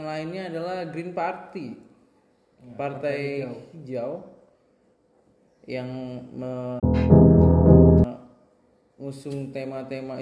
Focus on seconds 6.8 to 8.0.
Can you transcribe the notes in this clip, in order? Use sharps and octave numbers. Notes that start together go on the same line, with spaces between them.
E1
E2 C3 E3 G#3
E1
E2 C3 E3 G#3